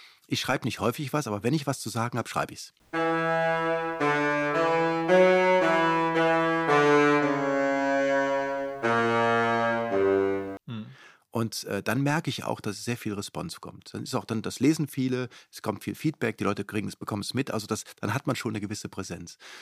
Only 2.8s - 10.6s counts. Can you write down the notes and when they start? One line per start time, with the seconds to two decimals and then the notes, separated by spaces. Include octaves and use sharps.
2.94 E3
4.01 D3
4.54 E3
5.09 F#3
5.61 E3
6.15 E3
6.68 D3
7.22 C#3
8.83 A#2
9.90 G2